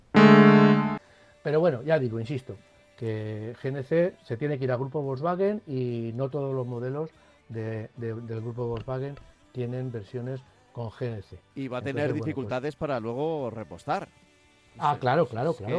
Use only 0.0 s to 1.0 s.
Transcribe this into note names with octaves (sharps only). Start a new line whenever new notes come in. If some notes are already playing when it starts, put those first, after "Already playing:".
D3 G#3 A3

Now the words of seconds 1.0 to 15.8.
Pero bueno, ya digo, insisto, que GNC se tiene que ir al grupo Volkswagen y no todos los modelos del grupo Volkswagen tienen versiones con GNC. Y va a tener dificultades pues para luego repostar. Ah, claro, claro, claro.